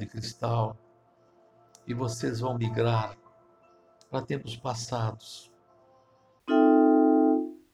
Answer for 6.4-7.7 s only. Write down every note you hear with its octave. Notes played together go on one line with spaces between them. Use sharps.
C4 D#4 F4 A4 E5 G5